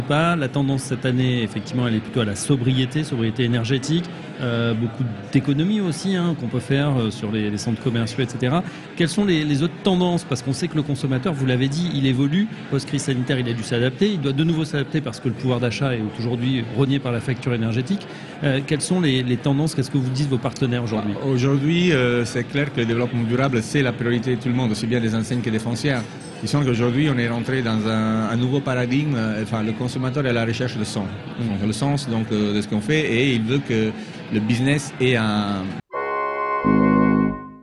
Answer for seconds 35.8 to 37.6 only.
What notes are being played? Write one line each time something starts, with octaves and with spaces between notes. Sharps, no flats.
C#2 F#4 C6
G#1